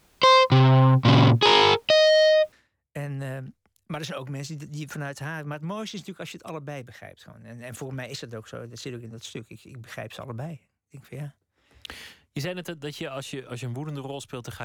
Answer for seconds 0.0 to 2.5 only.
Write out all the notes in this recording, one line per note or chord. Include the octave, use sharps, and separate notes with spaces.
C5
C3
A#2 C#3
G#4 A#4
D#5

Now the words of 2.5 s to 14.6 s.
En, eh, maar er zijn ook mensen die, die vanuit haar... Maar het mooiste is natuurlijk als je het allebei begrijpt. Gewoon. En, en voor mij is dat ook zo. Dat zit ook in dat stuk. Ik, ik begrijp ze allebei. Ik denk van ja. Je zei net dat je als, je als je een woedende rol speelt, dan ga